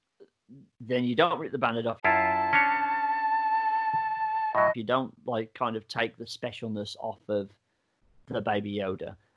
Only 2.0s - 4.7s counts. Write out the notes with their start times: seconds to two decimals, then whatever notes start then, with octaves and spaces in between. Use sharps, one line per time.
2.04 F#2 E4 F4 A5
2.53 C#4 D4 C#5
4.55 A2 F#3 D#5